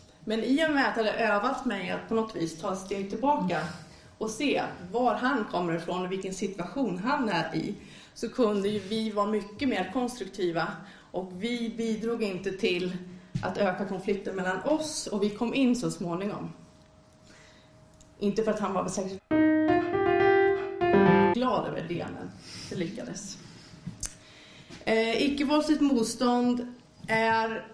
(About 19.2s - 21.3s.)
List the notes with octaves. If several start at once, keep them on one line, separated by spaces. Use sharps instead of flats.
D#4
F4
G4
F4
G4
F4
G3
F3